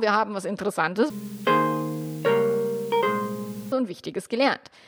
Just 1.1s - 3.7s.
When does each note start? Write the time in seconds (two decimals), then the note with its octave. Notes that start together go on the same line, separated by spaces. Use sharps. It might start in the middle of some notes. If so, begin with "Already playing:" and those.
Already playing: C2 G#3
1.47 D#2 D#3 A#3 G#4 C5
2.25 C#2 C#3 G3 A#3 A#4 C#5
2.92 A#4
3.03 C2 A#2 G#3 G#4 C5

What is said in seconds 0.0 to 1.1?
wir haben was Interessantes